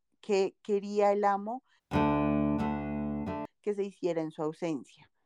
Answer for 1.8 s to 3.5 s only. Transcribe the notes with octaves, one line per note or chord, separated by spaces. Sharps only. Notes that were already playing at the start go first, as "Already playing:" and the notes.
D2 D3 A3
D2 D3 A3
D3 A3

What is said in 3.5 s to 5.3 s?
que se hiciera en su ausencia.